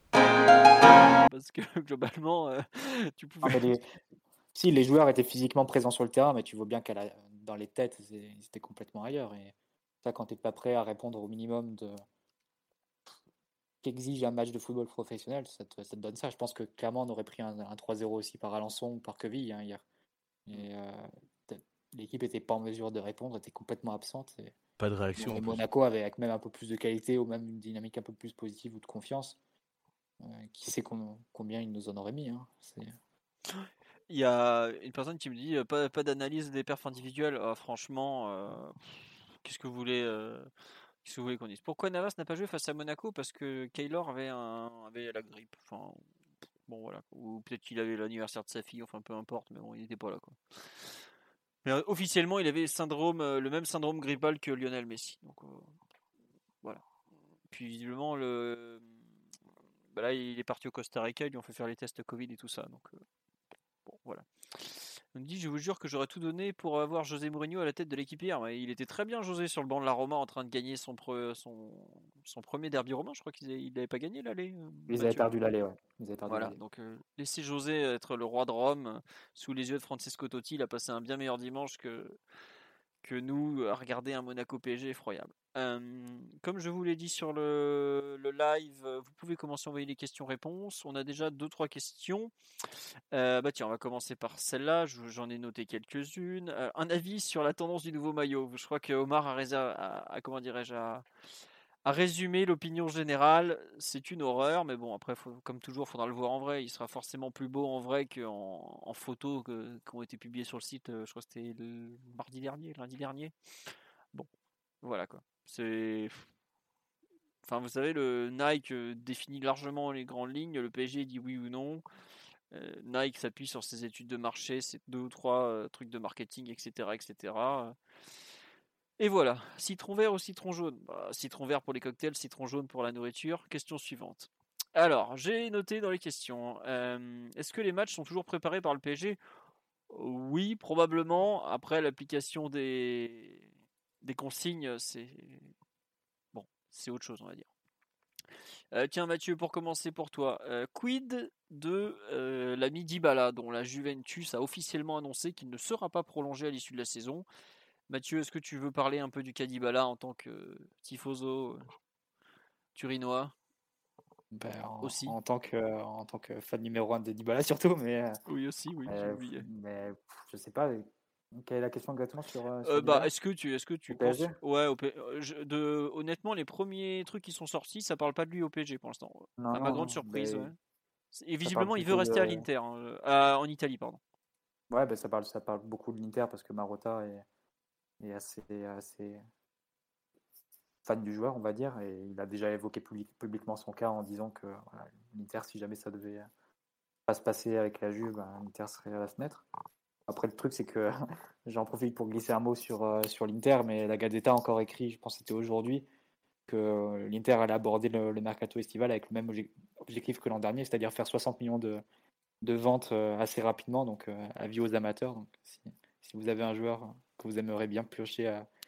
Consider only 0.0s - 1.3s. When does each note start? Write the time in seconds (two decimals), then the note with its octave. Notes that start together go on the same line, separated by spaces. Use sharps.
0.13 A#2 G#3 C4
0.48 F5
0.65 G#5
0.81 F2 C3 F3 A#3 C#4